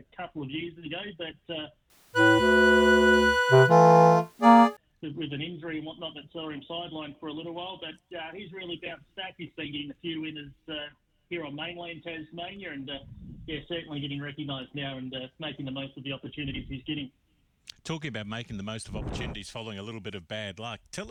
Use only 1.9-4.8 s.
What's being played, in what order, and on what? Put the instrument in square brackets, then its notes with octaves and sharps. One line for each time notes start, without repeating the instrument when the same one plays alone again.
[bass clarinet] A2 [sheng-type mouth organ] B4 F#6
[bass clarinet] D2
C3
[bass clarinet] E3 [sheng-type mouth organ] A3 F4
[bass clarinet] A#3 [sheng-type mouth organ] G#4 D5